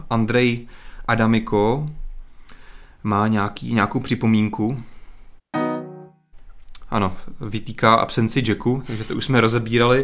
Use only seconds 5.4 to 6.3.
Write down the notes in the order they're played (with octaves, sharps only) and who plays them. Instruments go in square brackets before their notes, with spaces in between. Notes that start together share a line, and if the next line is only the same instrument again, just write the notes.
[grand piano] D#3 F#3 B3 D#4